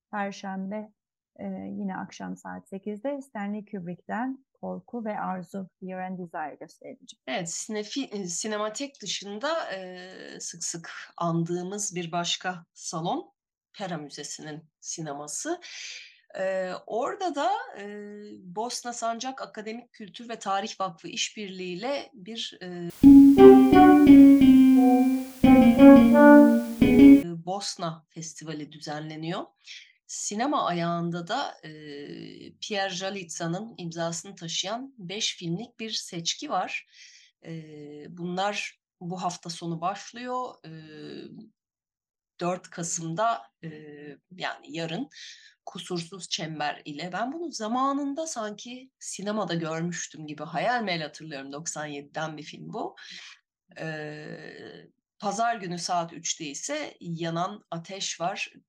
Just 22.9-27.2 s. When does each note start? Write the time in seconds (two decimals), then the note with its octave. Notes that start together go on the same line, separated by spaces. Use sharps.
23.03 C#4
23.38 C4 G4
23.72 D4 F#4
24.07 C#4
24.41 C4
24.75 B3
25.44 B3 C4
25.61 A#3
25.78 B3 C#4
25.96 A#3
26.13 D4
26.82 B3 G#4
26.99 C#4